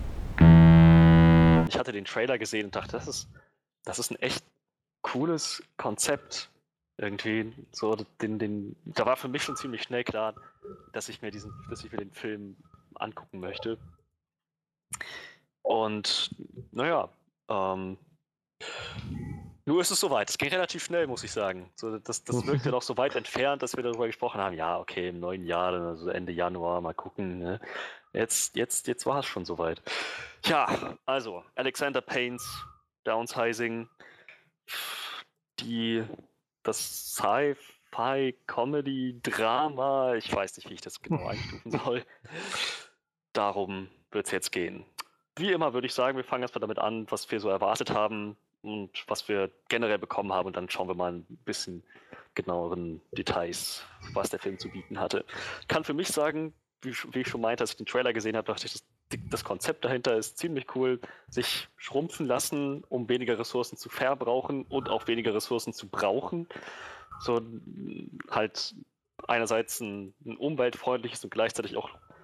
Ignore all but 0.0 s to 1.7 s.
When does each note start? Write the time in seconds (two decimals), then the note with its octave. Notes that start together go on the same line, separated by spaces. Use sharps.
0.41 E2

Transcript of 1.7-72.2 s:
Ich hatte den Trailer gesehen und dachte, das ist, das ist ein echt cooles Konzept. Irgendwie so den, den, da war für mich schon ziemlich schnell klar, dass ich mir diesen, dass ich mir den Film angucken möchte. Und naja, ähm, nur ist es soweit. Es ging relativ schnell, muss ich sagen. So, das, das wirkte noch so weit entfernt, dass wir darüber gesprochen haben. Ja, okay, im neuen Jahr, also Ende Januar, mal gucken. Ne? Jetzt, jetzt, jetzt war es schon soweit. Tja, also Alexander Paynes, Downsizing, die das Sci-Fi, Comedy, Drama, ich weiß nicht, wie ich das genau einstufen soll. Darum wird es jetzt gehen. Wie immer würde ich sagen, wir fangen erstmal damit an, was wir so erwartet haben und was wir generell bekommen haben und dann schauen wir mal ein bisschen genaueren Details, was der Film zu bieten hatte. Ich kann für mich sagen, wie, ich- wie ich schon meinte, als ich den Trailer gesehen habe, dachte ich, das, das Konzept dahinter ist ziemlich cool. Sich schrumpfen lassen, um weniger Ressourcen zu verbrauchen und auch weniger Ressourcen zu brauchen. So halt einerseits ein, ein umweltfreundliches und gleichzeitig auch